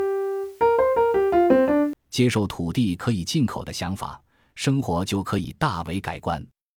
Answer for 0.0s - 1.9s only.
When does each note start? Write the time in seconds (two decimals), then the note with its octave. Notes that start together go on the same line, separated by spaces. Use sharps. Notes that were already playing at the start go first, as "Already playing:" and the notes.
Already playing: G4
0.61 A#4
0.79 C5
0.96 A#4
1.14 G4
1.32 F4
1.50 C4
1.68 D4